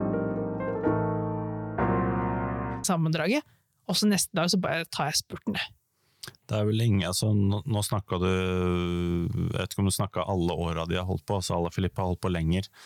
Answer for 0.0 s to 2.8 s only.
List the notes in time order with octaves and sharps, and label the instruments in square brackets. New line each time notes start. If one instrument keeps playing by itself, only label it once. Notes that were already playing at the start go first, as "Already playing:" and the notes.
Already playing: [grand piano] A#1 A2 G3 C4 D#4
A#4
A#4
C5
A#4
A4
A1 A2 A3 D#4 A#4
C2 A#2 F#3 C4